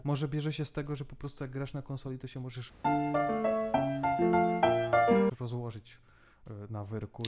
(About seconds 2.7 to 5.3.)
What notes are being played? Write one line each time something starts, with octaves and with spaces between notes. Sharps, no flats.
D3 F5 A5
D5 F5
A3
C#5 E5
C#3 E5 G5
F5 A5
F3 A3
F5 A5
A#2 E5 G5
D5 F5
G3 A#3